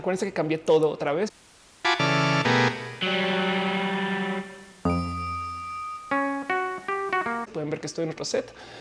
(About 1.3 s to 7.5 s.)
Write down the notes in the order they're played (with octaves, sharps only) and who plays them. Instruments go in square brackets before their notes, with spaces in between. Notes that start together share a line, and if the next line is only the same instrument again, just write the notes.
[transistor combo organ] F4 F#4 G#5 A5 B5 D6
C#3 E3 A4 D5 F6
B2 A3 B3 G4 G#4 A#4
[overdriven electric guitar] F#3 G3
[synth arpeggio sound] F2 [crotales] D#6 D7
[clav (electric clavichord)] C#4
F#4
G4
F#4
A#3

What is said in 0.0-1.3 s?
Acuérdense que cambié todo otra vez.